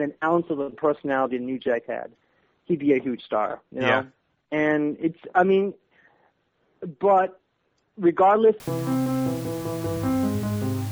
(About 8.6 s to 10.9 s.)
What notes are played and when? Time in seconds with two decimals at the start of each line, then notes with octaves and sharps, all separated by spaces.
8.67 C3 E3
8.87 C4
9.06 C4
9.26 B2 E3
9.45 A#2 E3
9.65 A#2 E3
9.84 G2 E3
9.97 G#2
10.03 G2 C4
10.23 G#3
10.35 A2
10.43 G#2 G#3
10.61 C3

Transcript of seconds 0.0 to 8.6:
an ounce of the personality New Jack had, he'd be a huge star. You know? Yeah. And it's. I mean, but regardless,